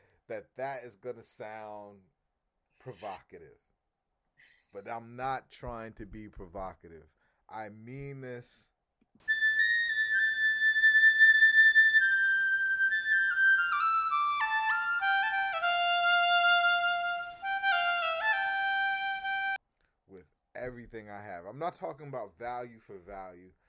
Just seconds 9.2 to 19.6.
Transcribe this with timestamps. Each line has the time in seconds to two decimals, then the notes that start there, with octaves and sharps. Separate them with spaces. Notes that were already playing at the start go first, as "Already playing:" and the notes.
9.28 A6
9.59 A#6
9.89 A6
10.14 G6
10.19 A6
12.00 G6
12.80 G6
12.90 A6
13.12 G6
13.31 F6
13.35 G6
13.58 F6
13.72 D6
13.80 E6
14.11 D6
14.41 A5
14.70 F6
15.01 G5
15.23 A5
15.31 G5
15.53 E5
15.61 F5
17.42 G5
17.62 G5
17.72 F5
18.02 E5
18.21 A5
18.33 G5
19.23 G5